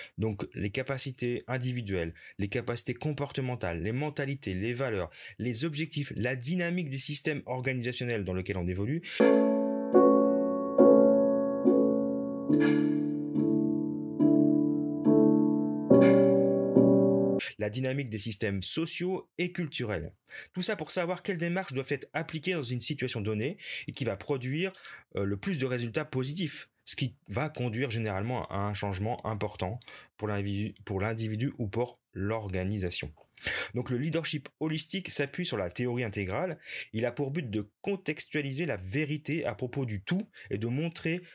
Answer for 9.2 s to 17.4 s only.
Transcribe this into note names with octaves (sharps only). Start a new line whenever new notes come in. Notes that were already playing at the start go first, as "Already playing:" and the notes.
Already playing: A3 C#4 F#4 B4
A3 C#4 F#4 B4
A3 C#4 F#4 B4
A3 C#4 F#4 B4
D3 A3 E4
D3 A3 E4
D3 A3 E4
D3 A3 E4
B2 G3 C#4
B2 G3 C#4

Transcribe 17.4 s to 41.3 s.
la dynamique des systèmes sociaux et culturels. Tout ça pour savoir quelles démarches doivent être appliquées dans une situation donnée et qui va produire euh, le plus de résultats positifs ce qui va conduire généralement à un changement important pour l'individu ou pour l'organisation. Donc le leadership holistique s'appuie sur la théorie intégrale. Il a pour but de contextualiser la vérité à propos du tout et de montrer